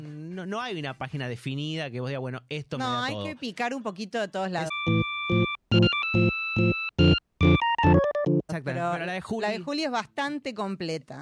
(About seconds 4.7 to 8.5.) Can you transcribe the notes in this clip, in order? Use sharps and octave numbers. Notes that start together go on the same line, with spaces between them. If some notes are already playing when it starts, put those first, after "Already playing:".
Already playing: D6
A2 E3
A2 F3
A2 F3 F6
F6
D6
E6
A2 F3
A2 F3
F2 D3 F3 F6
F2 D3 F3 D6
A#5
A#5
F2 D3 F3 A5
C#5
D5
D5
D3 F3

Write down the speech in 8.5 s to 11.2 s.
Exactamente, Pero, pero la de Juli- es bastante completa.